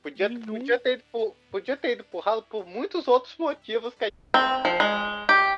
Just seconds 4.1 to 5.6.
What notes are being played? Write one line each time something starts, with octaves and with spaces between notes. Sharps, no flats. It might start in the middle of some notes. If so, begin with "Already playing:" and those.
C4
F3
G#3
G4